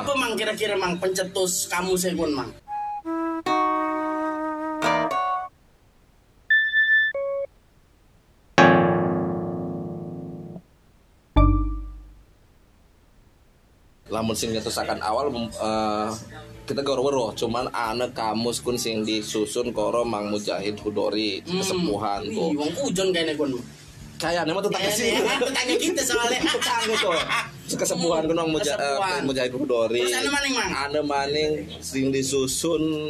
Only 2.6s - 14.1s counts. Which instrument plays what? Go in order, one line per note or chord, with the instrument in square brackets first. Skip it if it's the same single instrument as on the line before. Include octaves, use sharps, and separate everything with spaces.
[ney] G#5
E4
[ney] D#4 [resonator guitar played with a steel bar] F#4
[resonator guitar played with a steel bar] E2 A#3 D5
[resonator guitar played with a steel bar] C#5 [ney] F#5
[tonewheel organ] A6
C#5
[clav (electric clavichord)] G#1 F2 A#2 C#5 G5 G#5
[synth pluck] G1 D4 D#4 D6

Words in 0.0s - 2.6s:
Siapa mang kira-kira mang pencetus kamusnya kon mang?